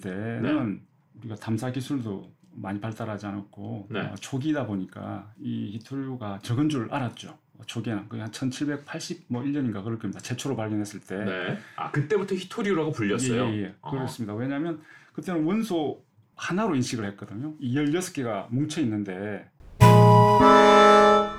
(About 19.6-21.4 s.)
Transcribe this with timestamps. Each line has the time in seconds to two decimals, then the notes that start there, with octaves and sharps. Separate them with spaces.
19.81 A#2 F3 G#3 B5
20.40 E3 G#3 C4 A4 D5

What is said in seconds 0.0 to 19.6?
때는 우리가 탐사 기술도 많이 발달하지 않았고 네. 어, 초기다 보니까 이 히토류가 적은 줄 알았죠. 어, 초기에는 거의 한 1780뭐 1년인가 그럴 겁니다. 최초로 발견했을 때. 네. 아, 그때부터 히토류라고 불렸어요. 예, 예, 예. 아. 그렇습니다. 왜냐하면 그때는 원소 하나로 인식을 했거든요. 이 16개가 뭉쳐 있는데